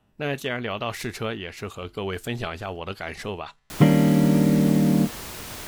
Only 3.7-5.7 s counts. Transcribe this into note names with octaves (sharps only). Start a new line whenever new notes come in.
D#3 G3 A#3 C#4 D4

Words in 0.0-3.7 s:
那既然聊到试车，也是和各位分享一下我的感受吧。